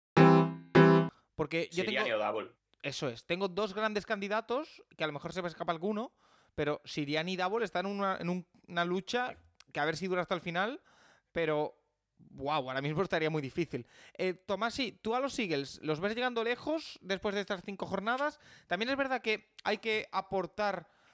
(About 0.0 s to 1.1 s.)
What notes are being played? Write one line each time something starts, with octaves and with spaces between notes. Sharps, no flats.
E3 G3 C4
E3 G3 C4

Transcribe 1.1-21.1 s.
Porque yo Siriani tengo. Eso es. Tengo dos grandes candidatos, que a lo mejor se me escapa alguno, pero Siriani y Double están en una, en un- una lucha que a ver si dura hasta el final, pero. Wow, ahora mismo estaría muy difícil. Eh, Tomasi, tú a los Eagles, ¿los ves llegando lejos después de estas cinco jornadas? También es verdad que hay que aportar